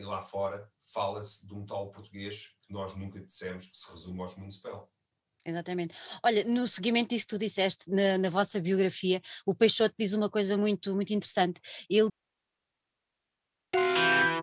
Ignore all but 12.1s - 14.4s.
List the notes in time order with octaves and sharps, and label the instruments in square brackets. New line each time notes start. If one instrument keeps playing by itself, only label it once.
[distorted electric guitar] C3 F5 [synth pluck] F#4 C6 [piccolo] F#6
[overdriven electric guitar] E3 [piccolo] G6